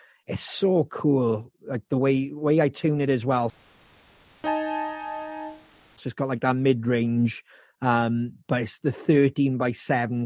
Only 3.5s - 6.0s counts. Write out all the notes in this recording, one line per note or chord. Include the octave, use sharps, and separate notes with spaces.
D#4 D#5 G#5 A5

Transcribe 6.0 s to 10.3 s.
So it's got like that mid range, um, but it's the 13 by 7.